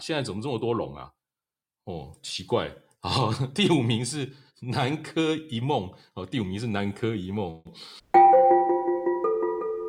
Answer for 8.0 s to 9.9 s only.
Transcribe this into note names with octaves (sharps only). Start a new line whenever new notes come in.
F4 G5
C5
F4
F4
F4
F4
A4
F4
A4